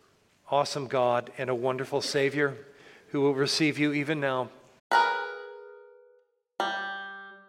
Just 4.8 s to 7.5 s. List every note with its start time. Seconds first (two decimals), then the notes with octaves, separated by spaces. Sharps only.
4.91 G#4 A#4 B4
6.60 G3